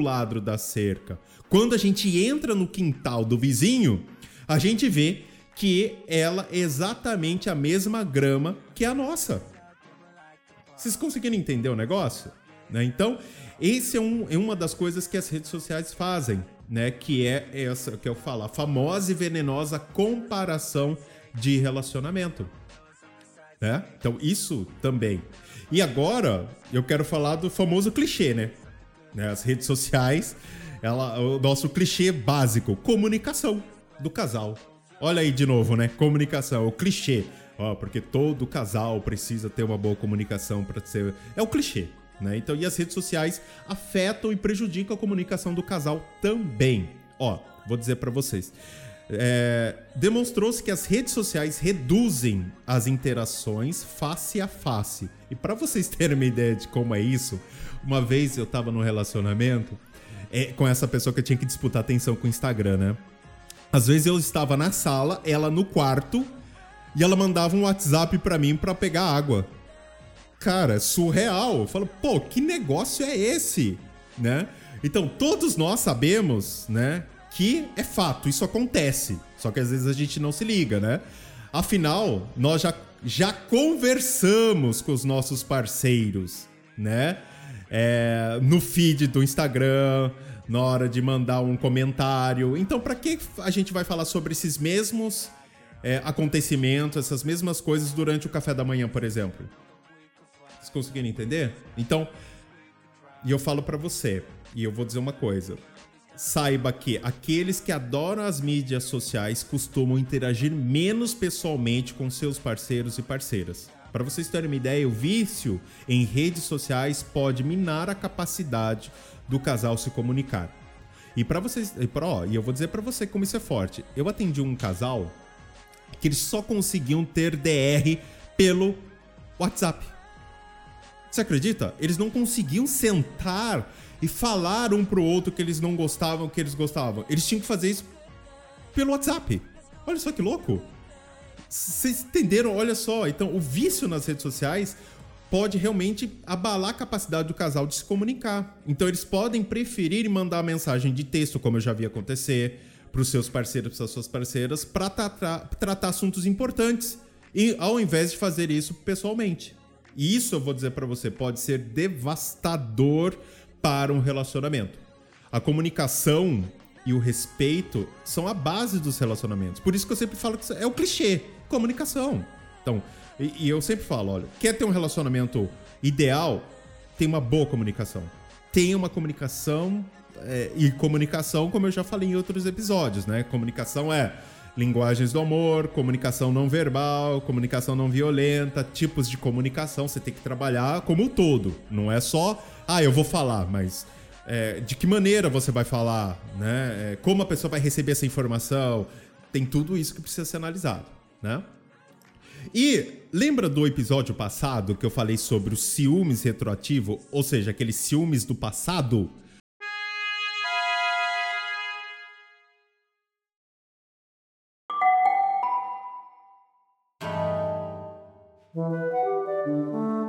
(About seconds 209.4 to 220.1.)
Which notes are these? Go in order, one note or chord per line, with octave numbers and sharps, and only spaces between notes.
G#4
F5 B5
D6
F#5
G5
B5
E2 G2 G#3 A3 D#4
E3
B4
F#5
G4
D5
D3
A3